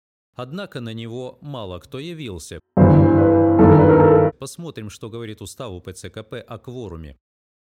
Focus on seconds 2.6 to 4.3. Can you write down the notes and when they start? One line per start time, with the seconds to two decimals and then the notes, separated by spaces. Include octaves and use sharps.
2.77 G2 E3 C5
3.18 B4
3.59 G2 D#3 A4
3.69 A#4
3.79 B4
3.89 A#4
4.00 A4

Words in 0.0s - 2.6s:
Однако на него мало кто явился.